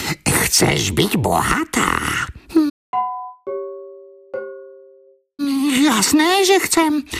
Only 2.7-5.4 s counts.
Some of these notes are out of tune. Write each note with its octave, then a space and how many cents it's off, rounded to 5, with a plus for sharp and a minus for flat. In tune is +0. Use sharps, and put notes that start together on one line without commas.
F#5 +0 B5 +25
G4 +0 C#5 +0
G4 +0 C5 +45